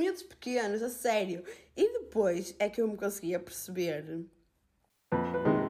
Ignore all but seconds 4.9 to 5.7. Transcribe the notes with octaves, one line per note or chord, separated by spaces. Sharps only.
F2 B4
B4
C3 D#3 G#3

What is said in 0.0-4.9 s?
miúdos pequenos, a sério. E depois é que eu me conseguia perceber